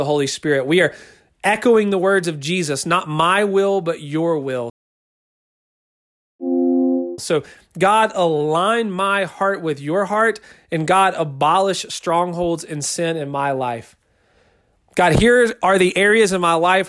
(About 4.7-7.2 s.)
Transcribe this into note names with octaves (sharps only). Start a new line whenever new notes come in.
C4 F4